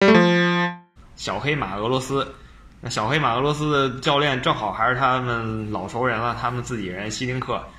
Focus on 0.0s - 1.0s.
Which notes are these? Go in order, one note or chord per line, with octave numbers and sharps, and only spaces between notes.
G3
A3
F3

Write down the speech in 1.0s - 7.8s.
小黑马俄罗斯。那小黑马俄罗斯的教练正好还是他们老熟人了，他们自己人希丁克。